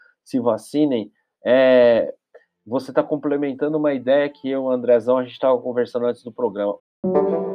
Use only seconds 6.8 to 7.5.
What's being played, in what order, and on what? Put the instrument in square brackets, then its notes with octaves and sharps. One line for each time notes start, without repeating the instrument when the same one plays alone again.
[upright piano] F#3
[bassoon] D3 [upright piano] G3
[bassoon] E3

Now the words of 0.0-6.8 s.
se vacinem, é, você está complementando uma ideia que eu, Andrezão, a gente estava conversando antes do programa.